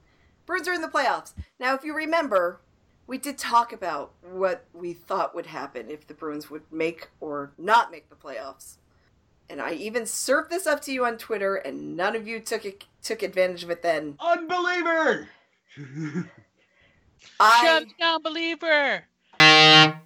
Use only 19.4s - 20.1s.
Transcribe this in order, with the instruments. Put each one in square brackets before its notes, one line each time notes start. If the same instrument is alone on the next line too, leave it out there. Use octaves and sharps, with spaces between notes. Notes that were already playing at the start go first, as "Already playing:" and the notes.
Already playing: [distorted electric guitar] D#3